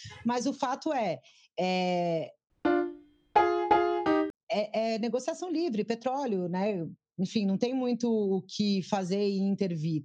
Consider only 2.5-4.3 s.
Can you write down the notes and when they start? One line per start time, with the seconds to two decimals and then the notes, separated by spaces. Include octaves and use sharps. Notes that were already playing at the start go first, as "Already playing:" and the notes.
2.65 D4 F4
3.35 F4 G#4
3.71 F4 G#4
4.06 D#4 G4